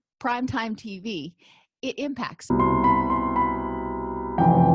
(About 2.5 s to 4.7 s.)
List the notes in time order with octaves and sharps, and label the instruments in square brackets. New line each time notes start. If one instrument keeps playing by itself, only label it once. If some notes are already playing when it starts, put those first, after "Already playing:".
Already playing: [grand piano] C2 B2
C6
B5
C6
B5
F1 F2 E3 G5